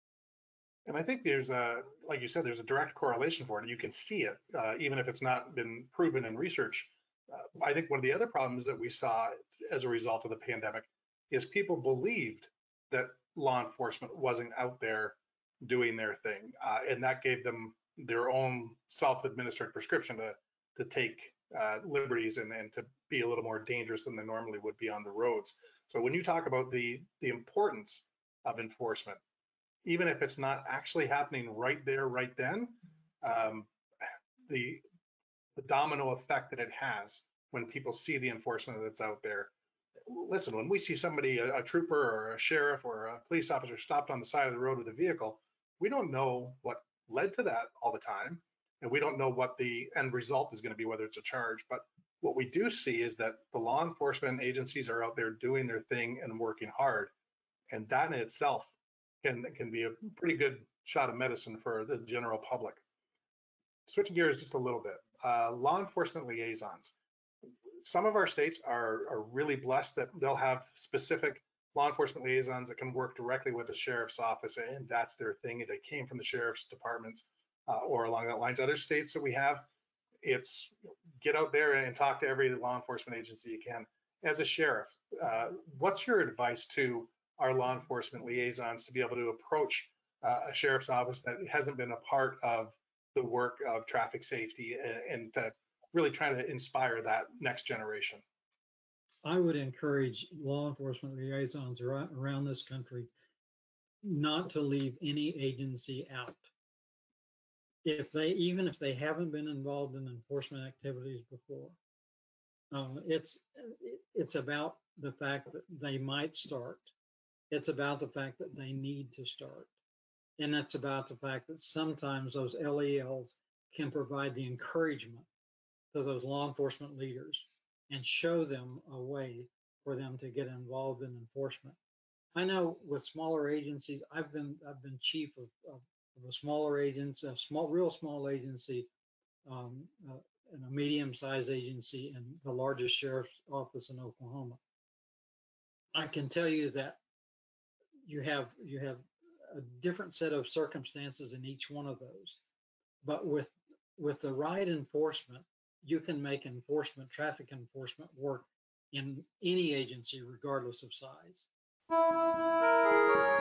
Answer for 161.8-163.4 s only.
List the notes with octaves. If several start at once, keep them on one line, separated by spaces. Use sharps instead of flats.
E4
E4
E4
A#4
G#4
C#5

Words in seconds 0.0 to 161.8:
And I think there's a, like you said, there's a direct correlation for it. You can see it, uh, even if it's not been proven in research. Uh, I think one of the other problems that we saw as a result of the pandemic is people believed that law enforcement wasn't out there doing their thing, uh, and that gave them their own self-administered prescription to to take uh, liberties and, and to be a little more dangerous than they normally would be on the roads. So when you talk about the the importance of enforcement, even if it's not actually happening right there, right then, um, the the domino effect that it has when people see the enforcement that's out there. Listen, when we see somebody, a, a trooper or a sheriff or a police officer stopped on the side of the road with a vehicle, we don't know what led to that all the time. And we don't know what the end result is going to be, whether it's a charge. But what we do see is that the law enforcement agencies are out there doing their thing and working hard. And that in itself can can be a pretty good shot of medicine for the general public. Switching gears just a little bit, uh, law enforcement liaisons. Some of our states are are really blessed that they'll have specific law enforcement liaisons that can work directly with the sheriff's office, and that's their thing. They came from the sheriff's departments uh, or along that lines. Other states that we have, it's get out there and talk to every law enforcement agency you can. As a sheriff, uh, what's your advice to our law enforcement liaisons to be able to approach uh, a sheriff's office that hasn't been a part of the work of traffic safety and, and to really try to inspire that next generation. I would encourage law enforcement liaisons around, around this country not to leave any agency out. If they, even if they haven't been involved in enforcement activities before, um, it's it's about the fact that they might start it's about the fact that they need to start. And it's about the fact that sometimes those LELs can provide the encouragement to those law enforcement leaders and show them a way for them to get involved in enforcement. I know with smaller agencies, I've been I've been chief of, of, of a smaller agency, a small, real small agency, um, uh, and a medium-sized agency, and the largest sheriff's office in Oklahoma. I can tell you that you have you have a different set of circumstances in each one of those. But with with the right enforcement, you can make enforcement, traffic enforcement work in any agency, regardless of size.